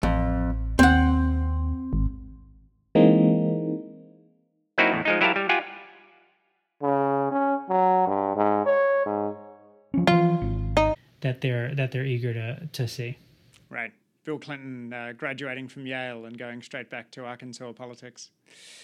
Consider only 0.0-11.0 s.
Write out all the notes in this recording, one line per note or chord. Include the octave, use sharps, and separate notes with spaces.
A1 F2
D#2 C4 F#5
G#1
E3 G#3 A#3 C4 D#4
F#3 A#3 C4 D#4 E4 F#4
E2 A2
F3 G#3 D#4
F#3 E4 G4 A#4 F5 A5
G3
F4 G4 F#5 G#5
C#3
C#4
F#3
G2
G#2
C#5
G#2
F3 C#4
E3 F3 F4
G#1
D#4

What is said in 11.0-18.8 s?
that they're that they're eager to to see. Right. Bill Clinton uh, graduating from Yale and going straight back to Arkansas politics.